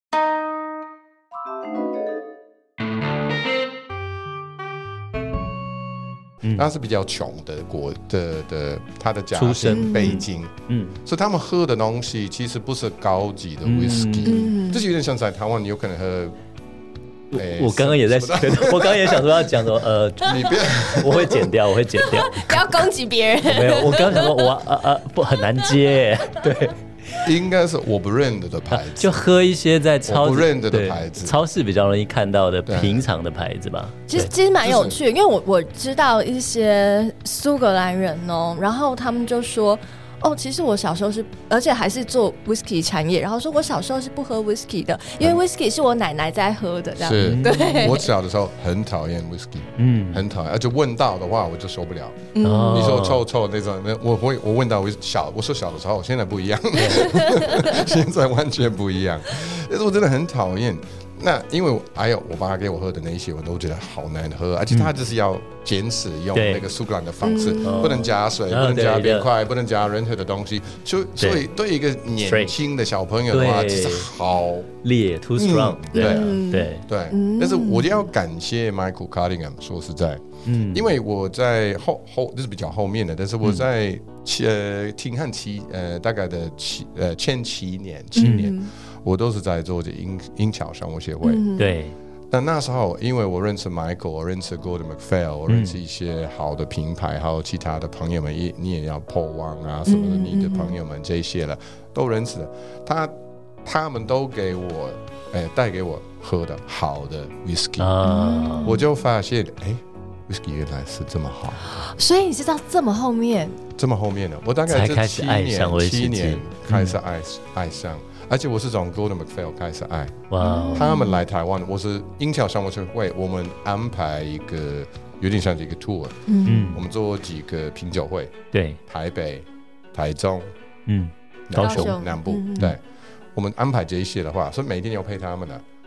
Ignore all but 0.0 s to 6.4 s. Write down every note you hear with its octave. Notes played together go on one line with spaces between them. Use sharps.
D#4
F5 B5 C6 D6 E6
C4 G4 E5 A5
A3 D4 D#4 C5 F5 F#5
C#4 F#4 B4 D#5 F5 B5
G#4 A4 C#5 D#5 F5 F#5
D#4 G4 A4 C5
A2
D2
A#4
C4
F#2 G4
D3
G4
G#2
B2 A3 C4
F#3 C#5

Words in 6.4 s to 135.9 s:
嗯，他是比较穷的国的的，他的家庭背景，嗯，所以他们喝的东西其实不是高级的 whisky，嗯。就是有点像在台湾，你有可能喝。我刚刚也在，我刚刚也想说要讲说，呃，你别，我会剪掉，我会剪掉， 不要攻击别人。没有，我刚刚想说，我呃呃不很难接， 对。应该是我不认得的牌子，就喝一些在超不认得的牌子，超市比较容易看到的平常的牌子吧。其实其实蛮有趣，因为我我知道一些苏格兰人哦，然后他们就说。哦，其实我小时候是，而且还是做 whisky 产业。然后说我小时候是不喝 whisky 的，因为 whisky 是我奶奶在喝的，这样是。对，我小的时候很讨厌 whisky，嗯，很讨厌，而且问到的话我就受不了。嗯，你说臭臭那种，那我会我问到我小，我说小的时候，现在不一样，现在完全不一样。但是我真的很讨厌。那因为还有我爸给我喝的那一些，我都觉得好难喝，而且他就是要坚持用那个苏格兰的方式，不能加水，不能加冰块，不能加任何的东西。所以，所以对。一个年轻的小朋友的话，其实好 烈，too strong。对。对。对。但是我就要感谢 Michael Cunningham，说实在，嗯，因为我在后后，这是比较后面的，但是我在七呃廷汉七呃大概的七呃前七年七年。我都是在做这英英桥商务协会，对。但那时候，因为我认识 Michael，我认识 Gordon MacPhail，我认识一些好的品牌，还有其他的朋友们，也你也要 Paul Wang 啊什么的，你的朋友们这些了，都认识的。他他们都给我，哎，带给我喝的好的 Whisky 啊，我就发现，哎，Whisky 原来是这么好。所以你知道这么后面，这么后面的，我大概这七年七年开始爱爱上。而且我是从 Gordon MacPhail 开始爱，哇！他们来台湾，我是英桥商务车会，我们安排一个 有点像一个 tour，嗯，我们做几个品酒会，对，台北、台中，嗯，高雄。南部，对，我们安排这一些的话，所以每天要配他们的。